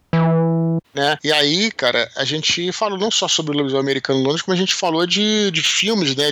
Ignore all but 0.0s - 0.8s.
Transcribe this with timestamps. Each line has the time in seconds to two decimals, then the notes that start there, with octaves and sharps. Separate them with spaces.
0.13 E3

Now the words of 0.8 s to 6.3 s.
Né? E aí, cara, a gente falou não só sobre o lobisomem americano em Londres, como a gente falou de, de filmes, né?